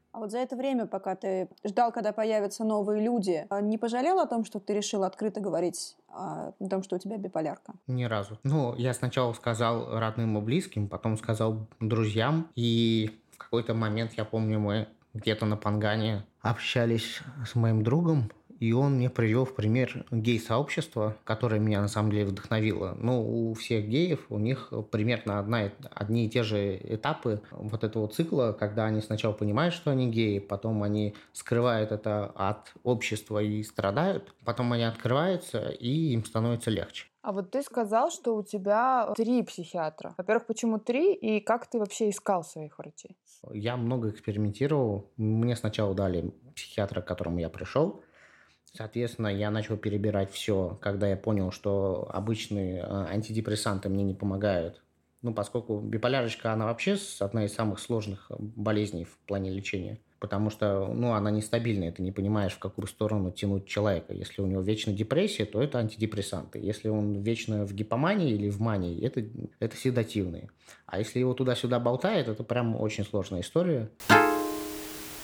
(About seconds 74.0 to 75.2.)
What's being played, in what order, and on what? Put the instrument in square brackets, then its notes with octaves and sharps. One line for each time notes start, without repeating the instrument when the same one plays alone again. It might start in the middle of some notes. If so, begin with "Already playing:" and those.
[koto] D#4 F4 G#4 A4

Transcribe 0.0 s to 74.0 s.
А вот за это время, пока ты ждал, когда появятся новые люди, а не пожалел о том, что ты решил открыто говорить о том, что у тебя биполярка? Ни разу. Ну, я сначала сказал родным и близким, потом сказал друзьям, и в какой-то момент, я помню, мы где-то на Пангане общались с моим другом, и он мне привел в пример гей-сообщества, которое меня на самом деле вдохновило. Ну, у всех геев, у них примерно одна, одни и те же этапы вот этого цикла, когда они сначала понимают, что они геи, потом они скрывают это от общества и страдают, потом они открываются, и им становится легче. А вот ты сказал, что у тебя три психиатра. Во-первых, почему три, и как ты вообще искал своих врачей? Я много экспериментировал. Мне сначала дали психиатра, к которому я пришел. Соответственно, я начал перебирать все, когда я понял, что обычные э, антидепрессанты мне не помогают. Ну, поскольку биполярочка, она вообще одна из самых сложных болезней в плане лечения потому что ну, она нестабильная, ты не понимаешь, в какую сторону тянуть человека. Если у него вечно депрессия, то это антидепрессанты. Если он вечно в гипомании или в мании, это, это седативные. А если его туда-сюда болтает, это прям очень сложная история.